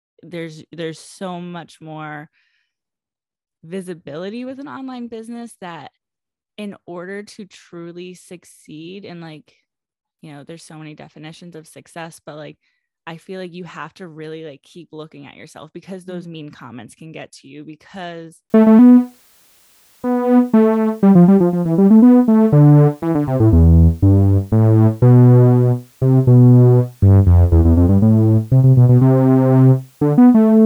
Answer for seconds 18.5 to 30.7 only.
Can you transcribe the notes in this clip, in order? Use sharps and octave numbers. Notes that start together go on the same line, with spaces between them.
A3
A3
B3
B3
A3
G3
F3
G3
F3
F3
E3
G3
A3
B3
A3
D3
E3
D3
C3
A2
E2
G2
A2
B2
C3
B2
G2
F2
E2
E2
F2
G2
A2
C3
C3
B2
B2
C3
D3
B3
A3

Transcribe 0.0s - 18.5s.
there's there's so much more visibility with an online business that in order to truly succeed and like you know there's so many definitions of success but like i feel like you have to really like keep looking at yourself because those mm-hmm. mean comments can get to you because